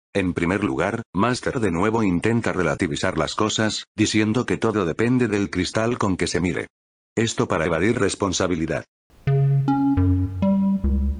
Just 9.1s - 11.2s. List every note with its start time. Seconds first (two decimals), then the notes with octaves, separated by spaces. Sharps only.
9.27 C#3
9.68 C#4
9.97 F#2
10.42 G3
10.84 C#2